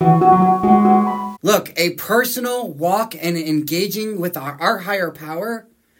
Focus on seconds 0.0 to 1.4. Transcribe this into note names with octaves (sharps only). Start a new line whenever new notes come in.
E3 F#4
F#4
F#3
F#4
G#3 F#4
F#4
B5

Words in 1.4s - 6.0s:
Look, a personal walk and engaging with our, our higher power,